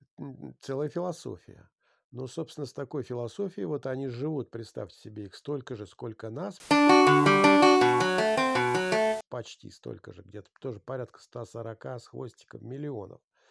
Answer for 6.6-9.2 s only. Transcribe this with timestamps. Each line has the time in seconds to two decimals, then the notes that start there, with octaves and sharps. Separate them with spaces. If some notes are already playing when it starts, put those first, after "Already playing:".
6.71 D4
6.89 F#4
7.07 D3
7.26 G3
7.44 D4
7.62 F#4
7.81 B2
8.00 F#3
8.18 A3
8.37 C4
8.55 B2
8.75 F#3
8.92 A3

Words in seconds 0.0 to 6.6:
Целая философия. Ну, собственно, с такой философией вот они живут, представьте себе, их столько же, сколько нас,